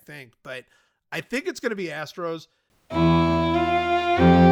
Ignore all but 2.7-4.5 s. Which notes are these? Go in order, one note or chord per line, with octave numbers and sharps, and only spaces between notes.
E2 E4
F4
F2 G4